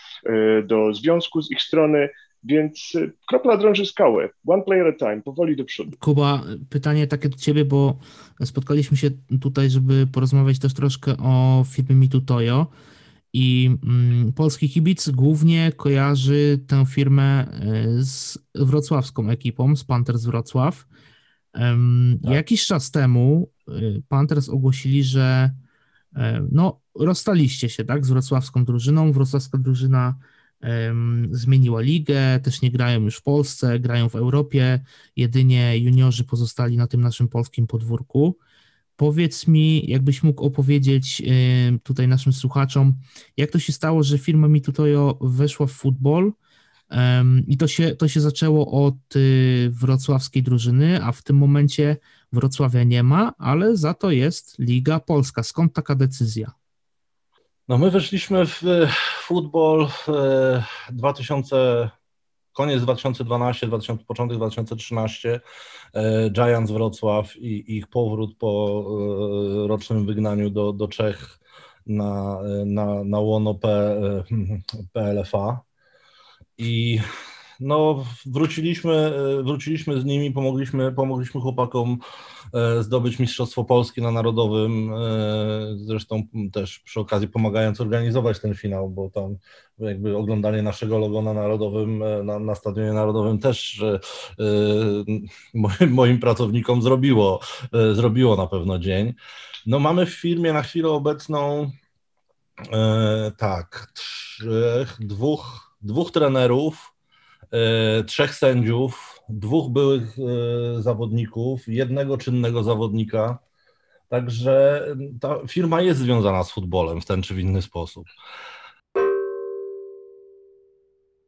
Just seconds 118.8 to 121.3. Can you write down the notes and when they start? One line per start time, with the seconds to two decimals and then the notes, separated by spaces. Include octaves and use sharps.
118.96 G4 A#4 C#5 C6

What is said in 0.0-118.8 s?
e, do związku z ich strony. Więc kropla drąży skałę. One player at a time, powoli do przodu. Kuba, pytanie takie do ciebie, bo spotkaliśmy się tutaj, żeby porozmawiać też troszkę o firmie Mitutoyo. I mm, polski kibic głównie kojarzy tę firmę e, z wrocławską ekipą, z Panthers Wrocław. Tak. Jakiś czas temu e, Panthers ogłosili, że e, no, rozstaliście się tak, z wrocławską drużyną. Wrocławska drużyna um, zmieniła ligę, też nie grają już w Polsce, grają w Europie. Jedynie juniorzy pozostali na tym naszym polskim podwórku. Powiedz mi, jakbyś mógł opowiedzieć y, tutaj naszym słuchaczom, jak to się stało, że firma Mitutoyo weszła w futbol i to się, to się zaczęło od y, wrocławskiej drużyny, a w tym momencie Wrocławia nie ma, ale za to jest Liga Polska. Skąd taka decyzja? No my weszliśmy w futbol w 2000 koniec 2012, 2000, początek 2013, e, Giants Wrocław i ich powrót po e, rocznym wygnaniu do, do Czech na, na, na łono P, e, PLFA. I no, wróciliśmy, wróciliśmy z nimi, pomogliśmy, pomogliśmy chłopakom e, zdobyć Mistrzostwo Polski na Narodowym, e, zresztą też przy okazji pomagając organizować ten finał, bo tam jakby oglądanie naszego logo na Narodowym, e, na, na Stadionie Narodowym też moim, moim pracownikom zrobiło, zrobiło na pewno dzień. No mamy w firmie na chwilę obecną tak, trzech, dwóch, dwóch trenerów, E, trzech sędziów, dwóch byłych e, zawodników, jednego czynnego zawodnika. Także ta firma jest związana z futbolem w ten czy w inny sposób.